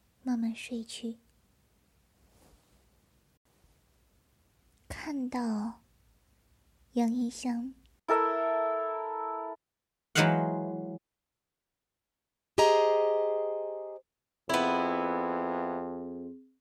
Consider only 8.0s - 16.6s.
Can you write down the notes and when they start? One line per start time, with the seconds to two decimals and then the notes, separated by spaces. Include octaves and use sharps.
8.08 E4 A4 A#4 E5
10.15 E3 F#3 G#3 C5 F5 F#5
12.58 G4 G#4 C5 D#5 A#5
14.49 F2 B3 C4 E4 G#4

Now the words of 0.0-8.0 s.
慢慢睡去。看到杨一香